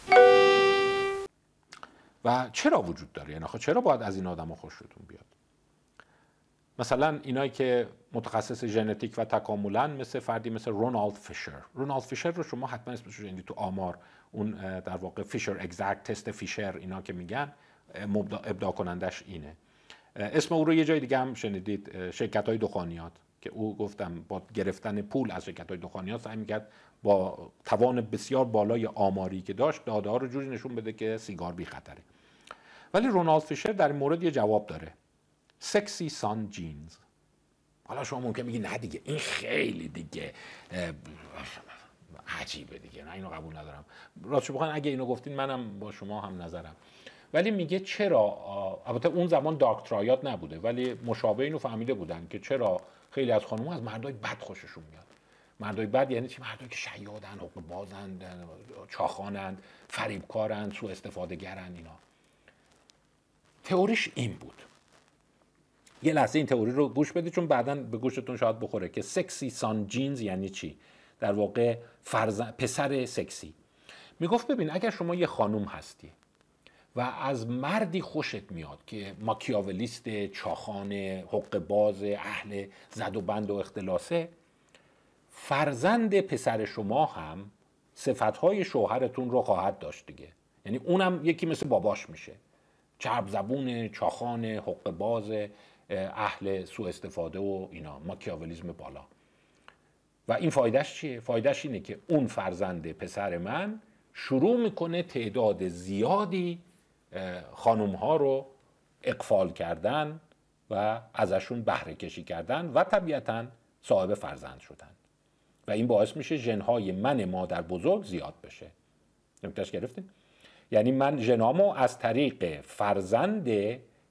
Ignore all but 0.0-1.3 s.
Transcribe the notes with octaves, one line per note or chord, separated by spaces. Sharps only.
G4 B4 F#5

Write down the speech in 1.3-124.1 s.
و چرا وجود داره؟ یعنی چرا باید از این آدم خوشتون بیاد؟ مثلا اینایی که متخصص ژنتیک و تکاملن مثل فردی مثل رونالد فیشر. رونالد فیشر رو شما حتما اسمش رو تو آمار. اون در واقع فیشر اگزکت تست فیشر اینا که میگن ابداع کنندش اینه. اسم او رو یه جای دیگه هم شنیدید شرکت های دخانیات که او گفتم با گرفتن پول از شرکت های دخانیات سعی می‌کرد با توان بسیار بالای آماری که داشت داده ها رو جوری نشون بده که سیگار بی خطره. ولی رونالد فیشر در مورد یه جواب داره. سکسی سان جینز حالا شما ممکن بگی نه دیگه. این خیلی دیگه عجیبه دیگه. نه اینو قبول ندارم. راستش بخوان اگه اینو گفتین منم با شما هم نظرم. ولی میگه چرا البته اون زمان دارک ترایات نبوده ولی مشابه اینو فهمیده بودن که چرا خیلی از خانم‌ها از مردای بد خوششون میاد. مردای بد یعنی چی؟ مردایی که شیادن حقوق بازند چاخانند فریبکارند سو استفاده گرن اینا. تئوریش این بود. یه لحظه این تئوری رو گوش بدید چون بعدا به گوشتون شاید بخوره که سکسی سان جینز یعنی چی؟ در واقع پسر سکسی. می‌گفت ببین اگر شما یه خانوم هستی و از مردی خوشت میاد که ماکیاولیست چاخان حق باز اهل زد و بند و اختلاسه فرزند پسر شما هم صفتهای شوهرتون رو خواهد داشت دیگه. یعنی اونم یکی مثل باباش میشه. چرب زبون چاخان حق باز اهل سوء استفاده و اینا ماکیاولیزم بالا. و این فایدهش چیه؟ فایدهش اینه که اون فرزند پسر من شروع می‌کنه تعداد زیادی خانوم ها رو اقفال کردن و ازشون بهره کشی کردن و طبیعتا صاحب فرزند شدن. و این باعث میشه ژنهای من مادر بزرگ زیاد بشه. نکتهش گرفتیم؟ یعنی من ژنامو از طریق فرزند